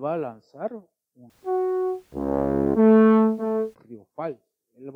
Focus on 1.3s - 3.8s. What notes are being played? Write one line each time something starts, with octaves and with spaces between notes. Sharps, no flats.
F#4
C#2
A3
A3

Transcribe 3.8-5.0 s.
río falso. Él